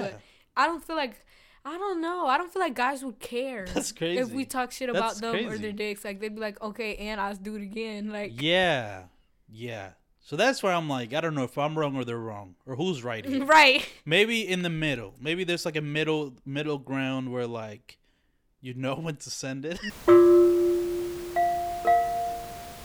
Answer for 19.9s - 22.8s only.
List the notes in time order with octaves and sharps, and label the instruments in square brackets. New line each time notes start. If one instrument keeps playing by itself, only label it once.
[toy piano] F4 G#4 D5 D6 E6
F5
A#4 F5